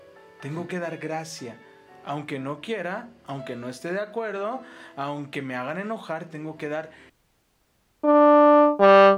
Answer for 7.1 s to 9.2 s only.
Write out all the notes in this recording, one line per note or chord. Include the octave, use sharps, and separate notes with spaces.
D4
G3